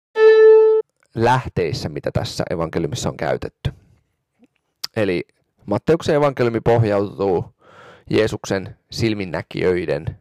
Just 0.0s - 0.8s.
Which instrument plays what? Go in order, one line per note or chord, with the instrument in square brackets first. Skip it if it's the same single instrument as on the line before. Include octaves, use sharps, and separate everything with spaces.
[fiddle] A4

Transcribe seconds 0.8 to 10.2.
lähteissä, mitä tässä evankeliumissa on käytetty. Eli Matteuksen evankeliumi pohjautuu Jeesuksen silminnäkijöiden